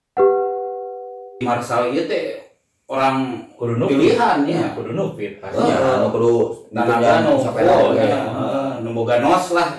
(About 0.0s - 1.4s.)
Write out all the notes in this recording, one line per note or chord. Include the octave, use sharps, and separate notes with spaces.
G4 B4 F#5